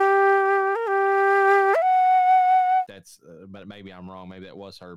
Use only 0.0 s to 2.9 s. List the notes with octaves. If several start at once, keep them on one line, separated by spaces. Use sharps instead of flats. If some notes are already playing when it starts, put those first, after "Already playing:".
Already playing: G4
A#4
G4
E5
F#5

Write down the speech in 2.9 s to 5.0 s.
that's. Uh, but maybe I'm wrong. Maybe that was her.